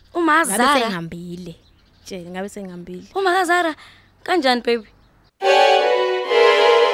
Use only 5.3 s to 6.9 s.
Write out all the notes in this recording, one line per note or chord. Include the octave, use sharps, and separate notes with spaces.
G4 A4 C#5 D5 F#5 G#5
F#4 B4
G#4 A#4 B4 D5 E5 C6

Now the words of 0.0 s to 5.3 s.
Uma Ngabe sengihambile. Tshela ngabe sengihambile. uma kazara kanjani baby?